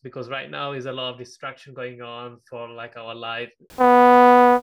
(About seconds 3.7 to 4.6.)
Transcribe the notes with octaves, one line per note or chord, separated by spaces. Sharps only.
B3